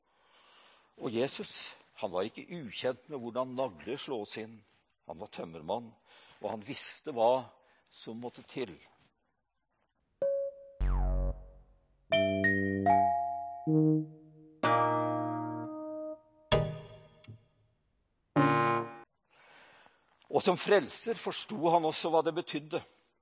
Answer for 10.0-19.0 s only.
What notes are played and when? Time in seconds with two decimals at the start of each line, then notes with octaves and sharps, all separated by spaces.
10.22 C#5
10.81 F#1
12.12 G2 E5 D7 G7
12.44 A#6
12.86 F5 G#5
13.68 D#3
14.63 A#2 A#3 D#4
16.52 D#3 G3 G#3 D#4 G#4 B4
18.36 A#2 D3 C#4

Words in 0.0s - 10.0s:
Og Jesus han var ikke ukjent med hvordan nagler slås inn. Han var tømmermann, og han visste hva som måtte til.